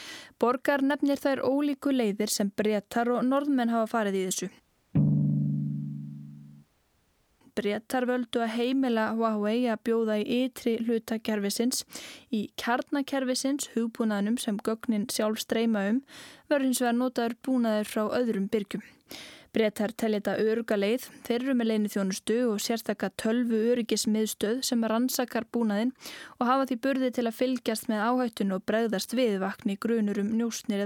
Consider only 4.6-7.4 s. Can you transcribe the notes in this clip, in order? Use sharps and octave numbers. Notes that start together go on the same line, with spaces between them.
D3 G3 A3 C#4